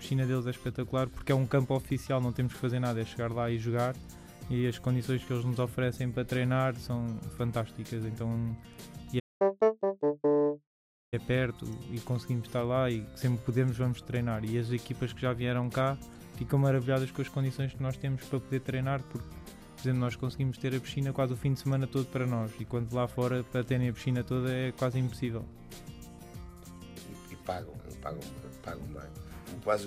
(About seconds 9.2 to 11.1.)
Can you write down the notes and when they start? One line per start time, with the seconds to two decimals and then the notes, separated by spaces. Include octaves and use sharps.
9.41 G3
9.62 A3
9.83 G3
10.03 D3
10.24 D3